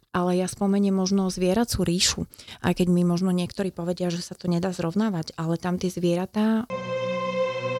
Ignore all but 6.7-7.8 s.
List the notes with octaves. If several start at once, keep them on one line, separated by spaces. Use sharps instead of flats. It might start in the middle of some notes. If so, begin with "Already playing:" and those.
Already playing: B2 F#3 C5
B2 F#3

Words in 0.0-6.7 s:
Ale ja spomeniem možno zvieracú ríšu, aj keď mi možno niektorí povedia, že sa to nedá zrovnávať, ale tam tie zvieratá,